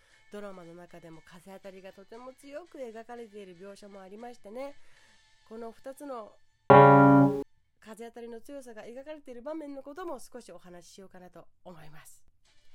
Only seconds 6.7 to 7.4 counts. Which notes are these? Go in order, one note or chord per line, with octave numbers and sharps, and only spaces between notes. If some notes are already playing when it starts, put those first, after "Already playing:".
Already playing: C#3 G3 C#4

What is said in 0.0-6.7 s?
ドラマの中でも風当たりがとても強く描かれている描写もありましてね。この2つの